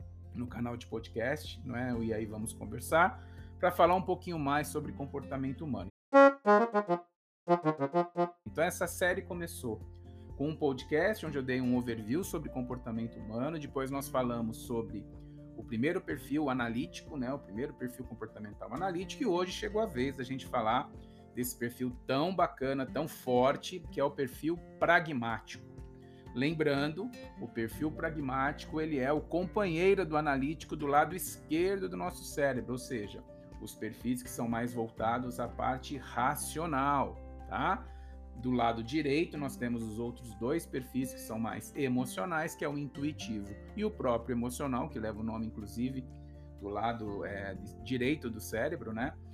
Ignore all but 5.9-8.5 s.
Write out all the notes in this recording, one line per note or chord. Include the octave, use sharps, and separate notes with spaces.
C#4
G#3
A#3
G#3
F3
F3
D#3
C#3
F3
F3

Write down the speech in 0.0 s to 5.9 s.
no canal de podcast, não é? E aí vamos conversar para falar um pouquinho mais sobre comportamento humano.